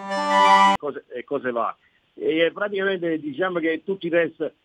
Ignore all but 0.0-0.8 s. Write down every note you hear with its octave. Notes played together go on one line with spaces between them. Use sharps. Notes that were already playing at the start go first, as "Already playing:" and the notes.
Already playing: G3
D5
D4
B5
G3 D6
B5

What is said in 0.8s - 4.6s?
cose, e cose va. E praticamente diciamo che tutti i resti,